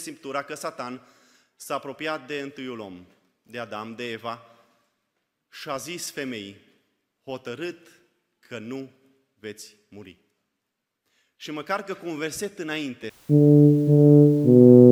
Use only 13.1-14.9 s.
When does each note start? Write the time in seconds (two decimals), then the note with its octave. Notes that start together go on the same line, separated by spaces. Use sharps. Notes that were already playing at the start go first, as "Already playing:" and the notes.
13.30 D3
13.88 D3
14.45 B2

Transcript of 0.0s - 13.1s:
Scriptura că Satan s-a apropiat de întâiul om, de Adam, de Eva, și a zis femeii, hotărât că nu veți muri. Și măcar că cu un verset înainte